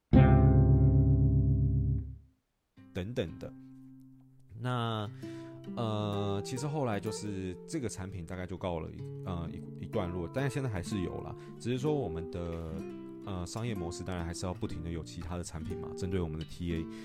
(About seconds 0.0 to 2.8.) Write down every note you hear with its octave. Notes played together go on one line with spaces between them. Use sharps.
C#2 G#2 C3 C4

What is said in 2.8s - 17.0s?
等等的。那呃，其实后来就是这个产品大概就告了一呃一一段落，但是现在还是有啦，只是说我们的。呃，商业模式当然还是要不停的有其他的产品嘛，针对我们的 TA，